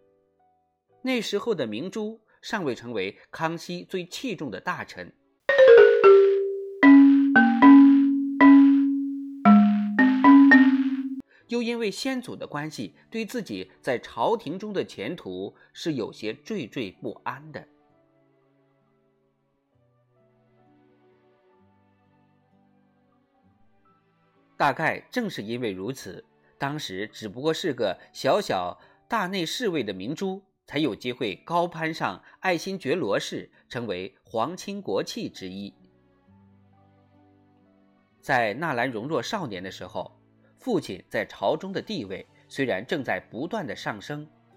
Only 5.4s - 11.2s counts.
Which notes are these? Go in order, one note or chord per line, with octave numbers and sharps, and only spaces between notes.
C#5
C5
A#4
G#4
G4
C#4
A#3
C#4
C#4
G#3
C4
C#4
C4